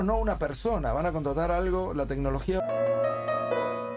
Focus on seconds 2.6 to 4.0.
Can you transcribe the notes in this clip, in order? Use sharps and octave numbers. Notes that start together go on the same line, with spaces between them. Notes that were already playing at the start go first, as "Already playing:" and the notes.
Already playing: A#2 E5
C#5
C#5
D#5
D#5
B4